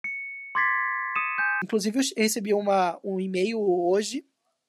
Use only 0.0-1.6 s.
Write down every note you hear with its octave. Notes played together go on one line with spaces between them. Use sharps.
C#7
C6 D6 G#6 A6 B6 C7
D#6 C#7 D#7 E7
G#5 G6